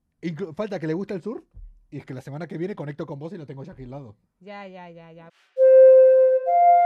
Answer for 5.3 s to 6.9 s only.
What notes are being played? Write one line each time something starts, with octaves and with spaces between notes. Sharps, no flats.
C5
F5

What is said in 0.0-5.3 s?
eh, falta que le gusta el sur. Y es que la semana que viene conecto con vos y lo tengo ya aquí al lado. ya, ya, ya, ya.